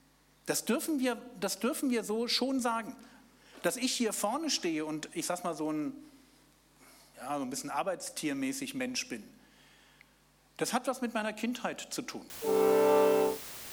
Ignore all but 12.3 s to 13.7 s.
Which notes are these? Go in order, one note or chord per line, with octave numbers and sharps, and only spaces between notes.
C3 G3 D4 A4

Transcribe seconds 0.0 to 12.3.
Das dürfen wir, das dürfen wir so schon sagen. Dass ich hier vorne stehe und ich sag mal so ein, ja, so ein bisschen arbeitstiermäßig Mensch bin, das hat was mit meiner Kindheit zu tun.